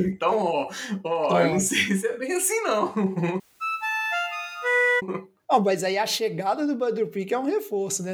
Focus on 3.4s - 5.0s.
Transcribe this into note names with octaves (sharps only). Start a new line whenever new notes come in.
E6
A5
F5
D#6
B4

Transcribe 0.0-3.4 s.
Então, ó, ó eu não sei se é bem assim, não.